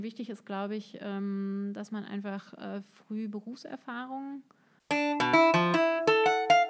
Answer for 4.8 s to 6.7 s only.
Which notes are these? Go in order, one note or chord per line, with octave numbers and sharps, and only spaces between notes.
D4
B2
E4
F3
E4
A4
F#5
F5